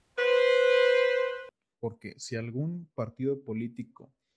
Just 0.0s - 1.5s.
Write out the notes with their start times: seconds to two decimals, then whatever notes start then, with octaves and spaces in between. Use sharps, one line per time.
0.19 B4 C5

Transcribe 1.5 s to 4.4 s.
Porque si algún partido político